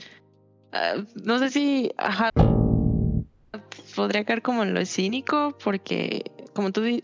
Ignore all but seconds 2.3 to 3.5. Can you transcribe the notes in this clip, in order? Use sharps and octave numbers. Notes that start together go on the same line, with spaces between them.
D#1 A1 D#2 A#2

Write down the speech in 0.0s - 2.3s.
ah, no sé si